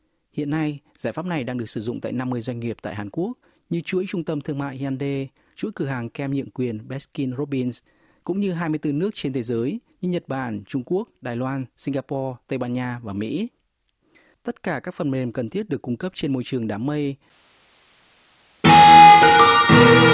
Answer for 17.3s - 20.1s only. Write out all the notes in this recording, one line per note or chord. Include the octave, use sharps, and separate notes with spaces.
E2 A4 G#5
A#4 F#6
D6
E2 B2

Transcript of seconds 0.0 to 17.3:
Hiện nay, giải pháp này đang được sử dụng tại 50 doanh nghiệp tại Hàn Quốc như chuỗi trung tâm thương mại Hyundai, chuỗi cửa hàng kem nhượng quyền Baskin Robbins, cũng như 24 nước trên thế giới như Nhật Bản, Trung Quốc, Đài Loan, Singapore, Tây Ban Nha và Mỹ. Tất cả các phần mềm cần thiết được cung cấp trên môi trường đám mây